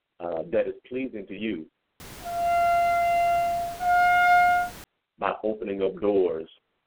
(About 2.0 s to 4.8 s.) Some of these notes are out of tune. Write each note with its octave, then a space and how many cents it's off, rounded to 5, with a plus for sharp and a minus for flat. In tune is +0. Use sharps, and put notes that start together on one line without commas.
F5 -20
F5 +30